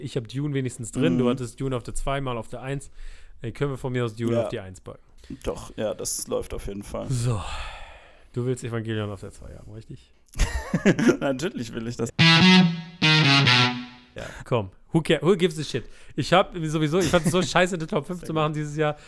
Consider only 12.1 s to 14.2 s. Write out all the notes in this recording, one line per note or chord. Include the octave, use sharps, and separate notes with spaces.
E3
F#3
D#3
C#3
B2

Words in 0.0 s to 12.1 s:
Ich habe Dune wenigstens drin. Mhm. Du hattest Dune auf der 2, mal auf der 1. Dann können wir von mir aus Dune Ja. auf die 1 packen. Doch, ja, das läuft auf jeden Fall. So. Du willst Evangelion auf der 2 haben, richtig? Natürlich will ich das.